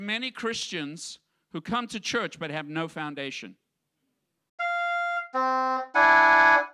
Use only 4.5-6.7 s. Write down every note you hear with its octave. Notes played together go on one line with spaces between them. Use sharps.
F5
C4
D4 E4 F#5 G#5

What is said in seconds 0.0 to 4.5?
many Christians who come to church but have no foundation.